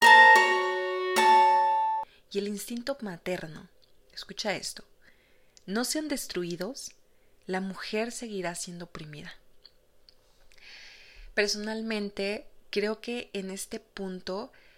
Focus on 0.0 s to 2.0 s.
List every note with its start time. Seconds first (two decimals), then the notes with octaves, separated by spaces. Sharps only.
0.02 A#4 C5 A5 A#5
0.35 F#4 C#5
1.16 C#5 A5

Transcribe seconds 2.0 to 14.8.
y el instinto materno, escucha esto, no sean destruidos la mujer seguirá siendo oprimida. Personalmente, creo que en este punto